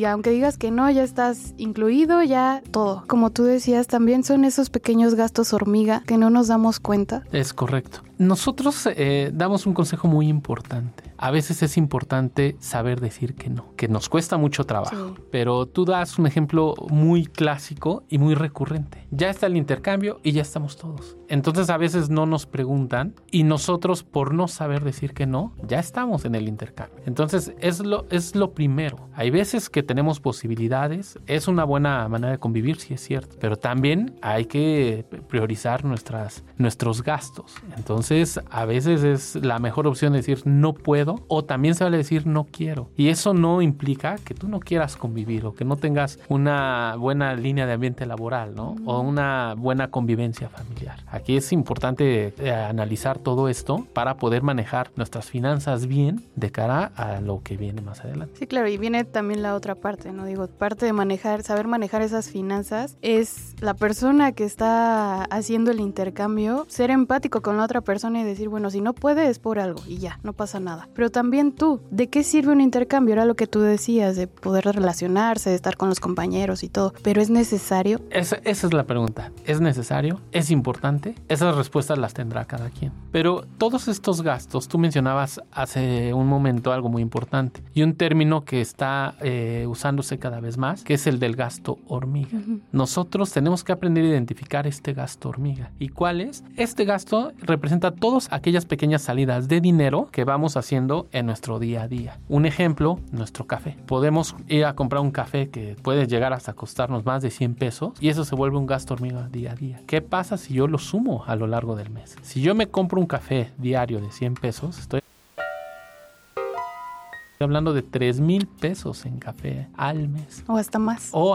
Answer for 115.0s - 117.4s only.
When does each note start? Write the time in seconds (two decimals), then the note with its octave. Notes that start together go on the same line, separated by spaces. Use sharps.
115.38 D5 E5 F#5 F6 A#6
116.37 G4 A#4 C5 D#6
116.54 F5 A#5 B5
117.13 A#6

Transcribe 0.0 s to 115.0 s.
aunque digas que no, ya estás incluido, ya todo. Como tú decías, también son esos pequeños gastos hormiga que no nos damos cuenta. Es correcto. Nosotros eh, damos un consejo muy importante. A veces es importante saber decir que no, que nos cuesta mucho trabajo. Sí. Pero tú das un ejemplo muy clásico y muy recurrente. Ya está el intercambio y ya estamos todos. Entonces a veces no nos preguntan y nosotros por no saber decir que no, ya estamos en el intercambio. Entonces es lo, es lo primero. Hay veces que tenemos posibilidades, es una buena manera de convivir, sí es cierto, pero también hay que priorizar nuestras, nuestros gastos. Entonces a veces es la mejor opción decir no puedo o también se vale decir no quiero. Y eso no implica que tú no quieras convivir o que no tengas una buena línea de ambiente laboral, ¿no? O una buena convivencia familiar. Aquí es importante eh, analizar todo esto para poder manejar nuestras finanzas bien de cara a lo que viene más adelante. Sí, claro, y viene también la otra parte, ¿no? Digo, parte de manejar, saber manejar esas finanzas es la persona que está haciendo el intercambio, ser empático con la otra persona y decir, bueno, si no puede es por algo y ya, no pasa nada. Pero también tú, ¿de qué sirve un intercambio? Era lo que tú decías, de poder relacionarse, de estar con los compañeros y todo, pero es necesario. Esa, esa es la pregunta. ¿Es necesario? ¿Es importante? Esas respuestas las tendrá cada quien. Pero todos estos gastos, tú mencionabas hace un momento algo muy importante y un término que está eh, usándose cada vez más, que es el del gasto hormiga. Ujú. Nosotros tenemos que aprender a identificar este gasto hormiga. ¿Y cuál es? Este gasto representa todas aquellas pequeñas salidas de dinero que vamos haciendo en nuestro día a día. Un ejemplo, nuestro café. Podemos ir a comprar un café que puede llegar hasta costarnos más de 100 pesos y eso se vuelve un gasto hormiga día a día. ¿Qué pasa si yo lo sumo a lo largo del mes? Si yo me compro un café diario de 100 pesos, estoy